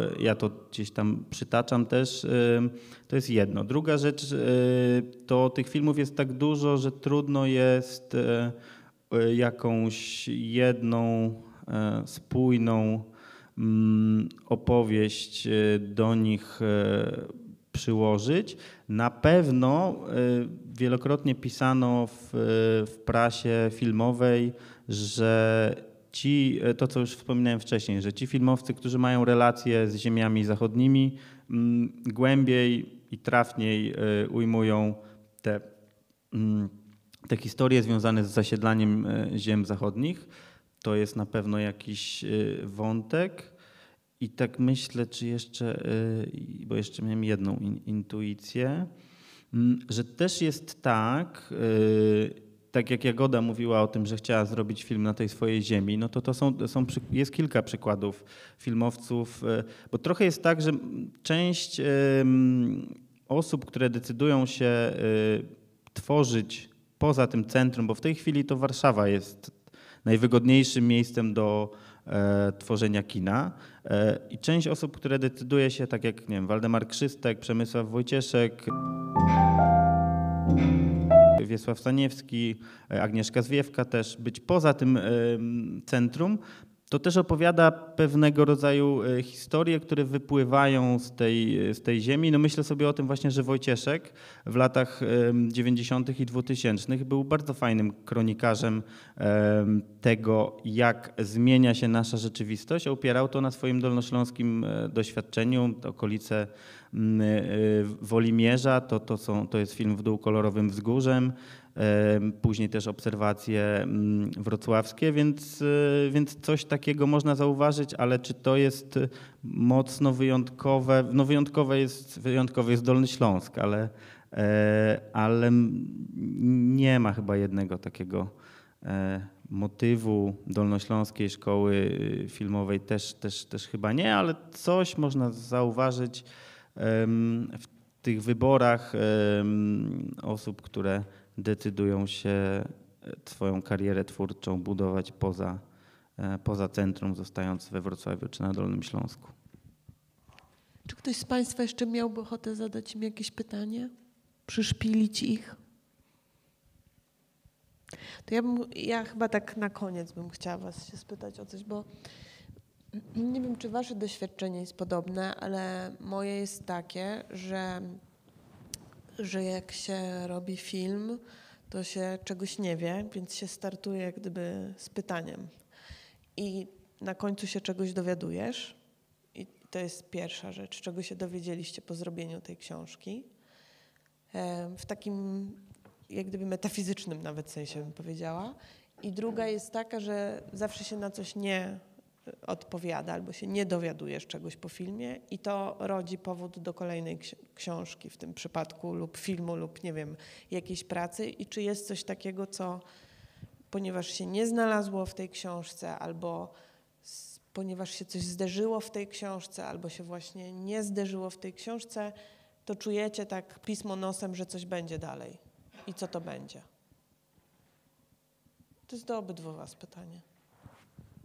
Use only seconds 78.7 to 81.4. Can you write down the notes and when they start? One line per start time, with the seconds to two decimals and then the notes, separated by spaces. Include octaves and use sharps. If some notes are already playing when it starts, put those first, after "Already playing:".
Already playing: C3 E3 D6
79.15 E2 C3 G3 C4 A5
79.37 G5
79.58 F5
80.45 E2 D3 F3 C4
81.10 E5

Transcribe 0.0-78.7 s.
e, Ja to gdzieś tam przytaczam też. e, To jest jedno. Druga rzecz, to tych filmów jest tak dużo, że trudno jest jakąś jedną spójną mm, opowieść do nich przyłożyć. Na pewno wielokrotnie pisano w, w prasie filmowej, że ci, to co już wspominałem wcześniej, że ci filmowcy, którzy mają relacje z ziemiami zachodnimi, mm, głębiej i trafniej y, ujmują te, mm, te historie związane z zasiedlaniem y, ziem zachodnich. To jest na pewno jakiś wątek. I tak myślę, czy jeszcze, bo jeszcze miałem jedną in, intuicję, mm, że też jest tak, tak jak Jagoda mówiła o tym, że chciała zrobić film na tej swojej ziemi, no to to są, są, jest kilka przykładów filmowców, y, bo trochę jest tak, że część osób, które decydują się tworzyć poza tym centrum, bo w tej chwili to Warszawa jest najwygodniejszym miejscem do e, tworzenia kina. E, I część osób, które decyduje się, tak jak nie wiem, Waldemar Krzystek, Przemysław Wojcieszek,